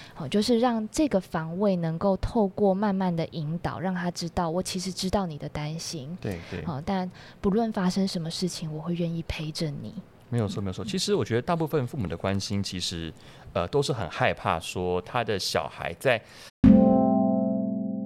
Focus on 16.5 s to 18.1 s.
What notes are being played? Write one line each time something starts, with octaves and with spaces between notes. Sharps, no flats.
G3 A3 C4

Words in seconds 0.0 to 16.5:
好，就是让这个防卫能够透过慢慢的引导，让他知道我其实知道你的担心。对对。好，但不论发生什么事情，我会愿意陪着你。没有错，没有错。其实我觉得大部分父母的关心，其实呃都是很害怕说他的小孩在